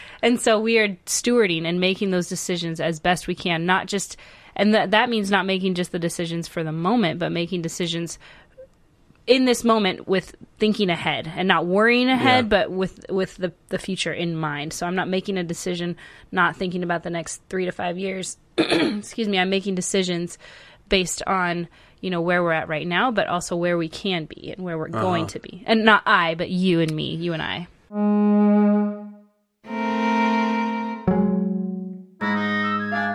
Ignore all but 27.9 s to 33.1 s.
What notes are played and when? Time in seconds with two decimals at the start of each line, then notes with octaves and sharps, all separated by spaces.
27.92 G#3
29.68 A3 C4 A#4
31.08 F#3 G#3
32.21 G#2 E4 A#6
32.34 D#4
32.63 E6
32.79 G#6
32.92 D4 F5 G#5